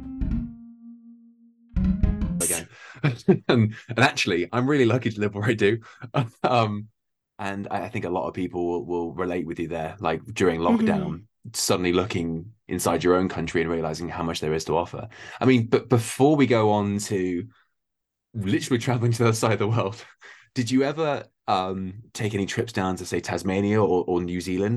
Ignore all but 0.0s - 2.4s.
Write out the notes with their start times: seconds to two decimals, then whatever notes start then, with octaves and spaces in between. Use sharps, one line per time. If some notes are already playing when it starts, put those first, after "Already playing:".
Already playing: C4
0.21 G#3
0.31 A#3
1.76 F#3
1.84 G#3
2.03 G#3
2.21 F3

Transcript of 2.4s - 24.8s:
we go again." and, and actually, I'm really lucky to live where I do. um, and I, I, think a lot of people will, will, relate with you there. Like during mm-hmm. lockdown, mm-hmm. suddenly looking inside your own country and realizing how much there is to offer. I mean, but before we go on to literally traveling to the other side of the world, did you ever um, take any trips down to say Tasmania or, or New Zealand?